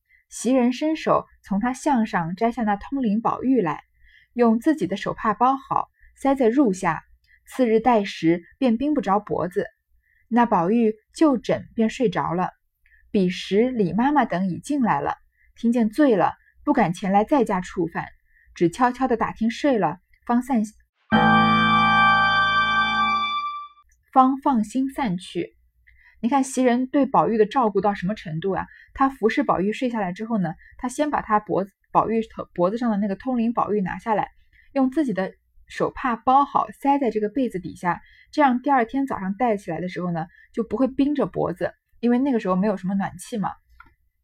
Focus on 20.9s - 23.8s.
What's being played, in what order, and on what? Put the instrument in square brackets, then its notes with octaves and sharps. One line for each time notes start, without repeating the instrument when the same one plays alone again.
[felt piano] A1 B3 [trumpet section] D6 [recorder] G6